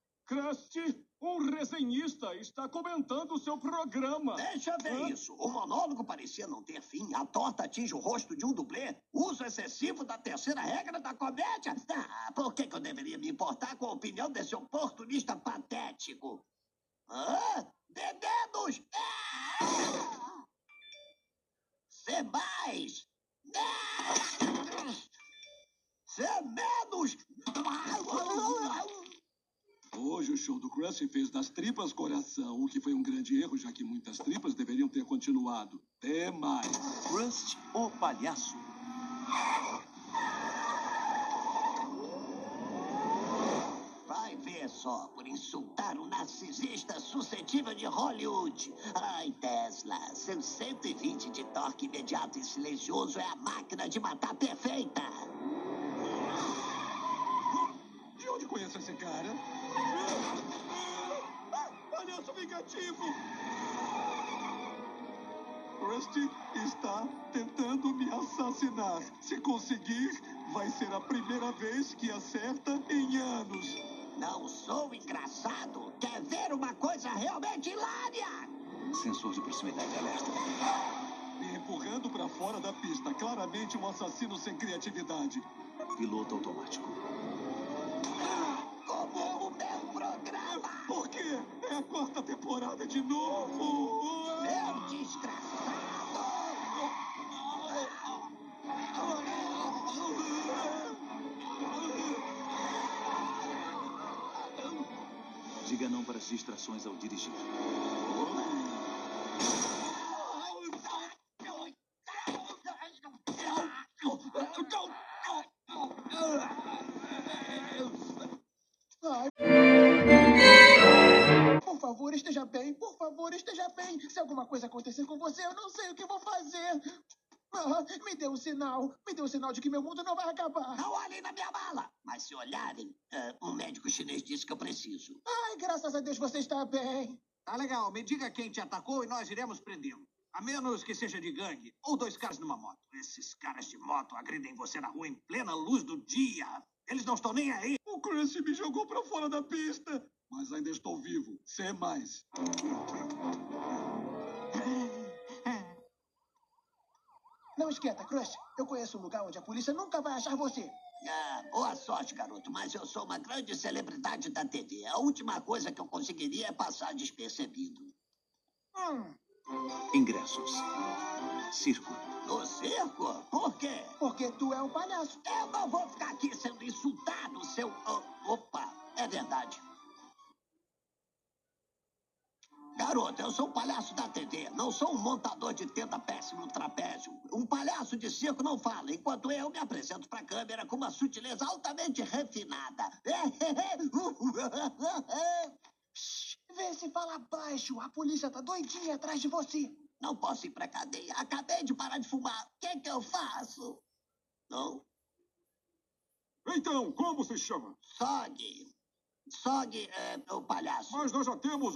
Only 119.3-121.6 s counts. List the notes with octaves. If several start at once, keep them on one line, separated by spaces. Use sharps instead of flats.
E3 A#3 C4 D5
D#2 B2 A#3 D4 C7
G#3 C5 C#5 B5 B6 C#7
D2 F#3 G#3 A#3 E5 E6
F#2 D3 D#3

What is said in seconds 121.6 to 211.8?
por favor, esteja bem. Por favor, esteja bem. Se alguma coisa acontecer com você, eu não sei o que vou fazer. Ah, me dê um sinal. Me dê um sinal de que meu mundo não vai acabar. Não olhem na minha mala. Mas se olharem, ah, um médico chinês disse que eu preciso. Ai, graças a Deus você está bem. Tá legal, me diga quem te atacou e nós iremos prendê-lo. A menos que seja de gangue ou dois caras numa moto. Esses caras de moto agridem você na rua em plena luz do dia. Eles não estão nem aí. O Krusty me jogou para fora da pista. Mas ainda estou vivo. Sem mais. Não esquenta, Crush. Eu conheço um lugar onde a polícia nunca vai achar você. Ah, boa sorte, garoto, mas eu sou uma grande celebridade da TV. A última coisa que eu conseguiria é passar despercebido. Hum, Ingressos. Circo. No circo? Por quê? porque tu é um palhaço. Eu não vou ficar aqui sendo insultado, seu. Oh, opa, é verdade. Garoto, eu sou um palhaço da TV, não sou um montador de tenda péssimo no trapézio. Um palhaço de circo não fala, enquanto eu me apresento pra câmera com uma sutileza altamente refinada. Vê se fala baixo. A polícia tá doidinha atrás de você. Não posso ir pra cadeia, acabei de parar de fumar. O que é que eu faço? Não? Então, como se chama? Sog. Sog é o palhaço. Mas nós já temos